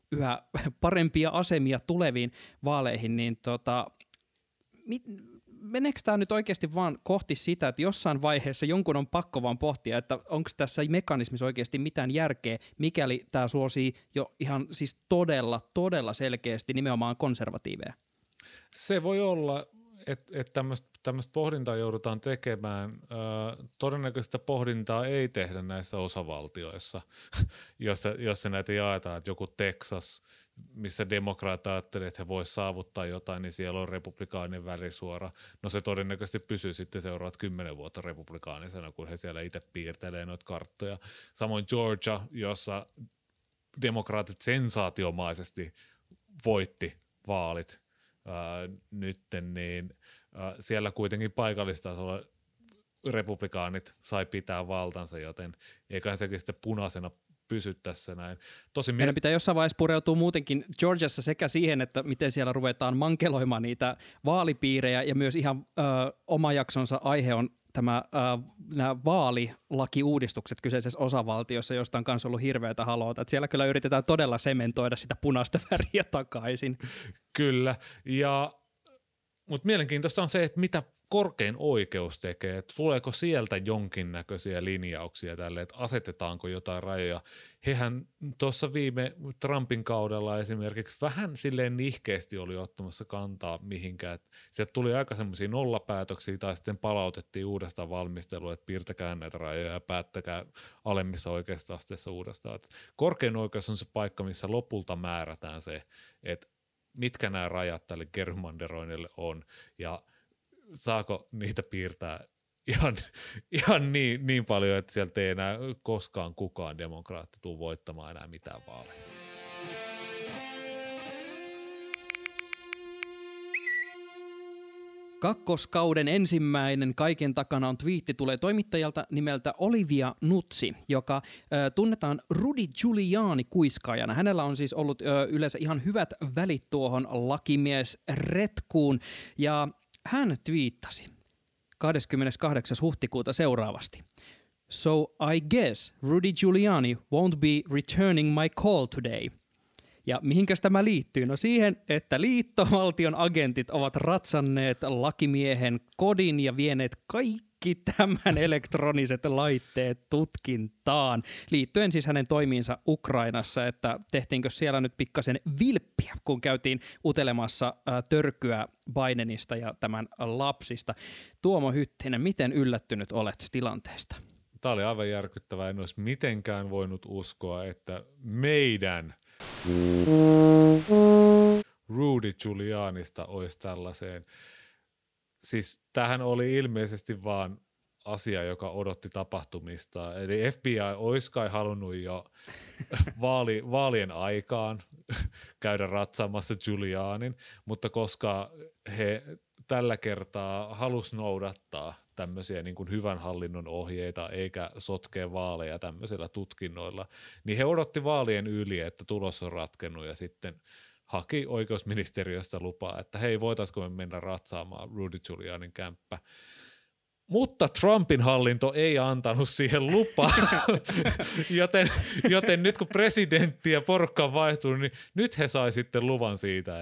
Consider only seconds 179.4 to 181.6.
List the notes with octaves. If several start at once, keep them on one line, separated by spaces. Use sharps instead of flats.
F2
D#3
G#3